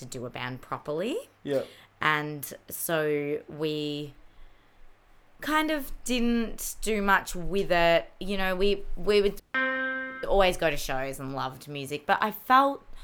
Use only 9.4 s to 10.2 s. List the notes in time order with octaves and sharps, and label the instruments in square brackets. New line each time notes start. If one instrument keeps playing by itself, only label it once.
[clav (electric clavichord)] C4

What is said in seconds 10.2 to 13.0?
always go to shows and loved music, but I felt